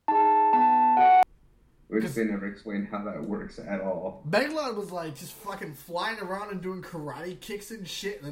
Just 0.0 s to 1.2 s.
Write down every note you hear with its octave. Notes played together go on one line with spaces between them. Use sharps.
D#4 G#4 A5
B3 A5
F#4 A4 F#5